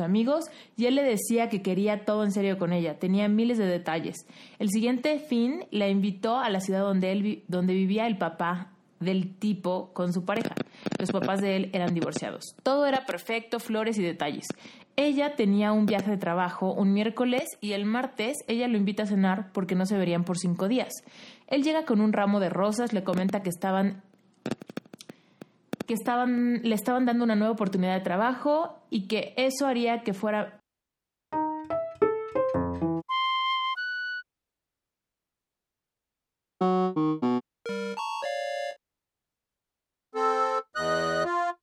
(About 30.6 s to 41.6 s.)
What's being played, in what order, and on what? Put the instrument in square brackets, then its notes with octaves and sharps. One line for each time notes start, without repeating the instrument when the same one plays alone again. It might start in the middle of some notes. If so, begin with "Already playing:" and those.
[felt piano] D#4
E5
A4
C5
F2
E3
[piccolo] C6
F#6
[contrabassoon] F#3
D#3
B2
[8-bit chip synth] G3 A#4
A5 A#5 C#6
C#5 D5 F5
[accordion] C4 A4
E2 D#5 F#6
F4